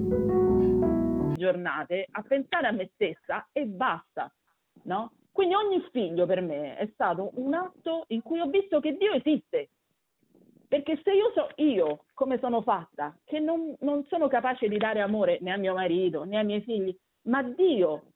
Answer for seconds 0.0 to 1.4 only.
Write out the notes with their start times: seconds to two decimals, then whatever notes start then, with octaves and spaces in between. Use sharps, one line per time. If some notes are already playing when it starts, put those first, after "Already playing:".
Already playing: A1 G#2 F#3
0.11 A1 G#2 F#3 B4
0.29 F#4
0.47 C#2 B2 F#3
0.82 C#2 B2 F#3 E4
1.20 D3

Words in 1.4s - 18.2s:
giornate a pensare a me stessa e basta, no? Quindi ogni figlio per me è stato un atto in cui ho visto che Dio esiste. Perché se io so io come sono fatta, che non, non sono capace di dare amore né a mio marito né ai miei figli, ma Dio